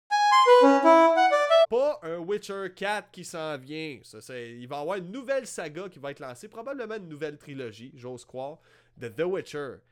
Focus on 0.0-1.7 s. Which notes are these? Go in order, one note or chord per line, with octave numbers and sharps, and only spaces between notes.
G#5
C6
B4
C#4
E4
F#5
D5
E5